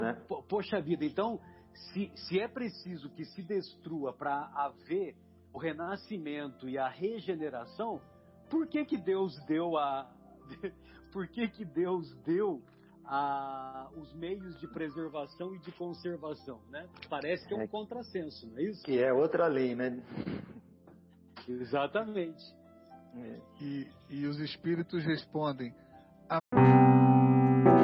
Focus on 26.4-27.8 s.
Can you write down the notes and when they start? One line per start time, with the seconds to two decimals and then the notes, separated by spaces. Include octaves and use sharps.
26.52 C3 G3 B3
27.65 F#3 B3 E4 G4